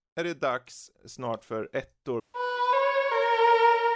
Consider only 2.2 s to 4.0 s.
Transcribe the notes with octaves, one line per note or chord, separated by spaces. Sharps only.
B4
C#5
A#4